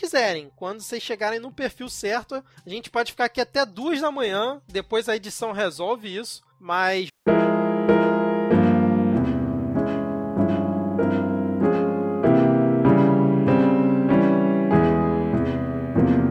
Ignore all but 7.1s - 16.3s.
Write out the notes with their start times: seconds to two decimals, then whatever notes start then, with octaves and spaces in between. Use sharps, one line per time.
7.27 F3 G#3 E4 A#4
7.88 F3 G#3 E4 A#4
8.50 G2 F3 A#3
9.12 E2 C3 E3
9.75 E3 G#3 C#4 E4
10.36 G2 F3 G#3 C#4 E4
10.99 G2 F3 C4 E4 A#4
11.61 F3 G#3 C#4 F4 G#4
12.23 C3 E3 A#3 E4 G4
12.85 C#3 E3 G3
13.47 C#3 G3 C4
14.09 E3 G3 C#4
14.71 E2 E3 G#3 E4 G#4
15.33 E2 C3 E3
15.95 E2 C3 F3 A#3 F4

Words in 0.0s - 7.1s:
quiserem. Quando vocês chegarem no perfil certo, a gente pode ficar aqui até duas da manhã. Depois a edição resolve isso. Mas